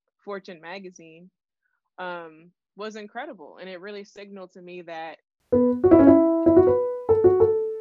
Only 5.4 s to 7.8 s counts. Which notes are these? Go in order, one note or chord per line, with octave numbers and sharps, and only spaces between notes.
B3
F#4
E4
C#4
E4
E4
F#4
B4
A4
F#4
A4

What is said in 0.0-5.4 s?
Fortune magazine um, was incredible, and it really signaled to me that